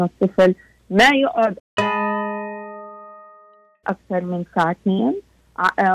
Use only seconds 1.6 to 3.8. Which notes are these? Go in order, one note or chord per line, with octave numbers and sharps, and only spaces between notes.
G#3 D#5 A5 B5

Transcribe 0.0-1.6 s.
الطفل ما يقعد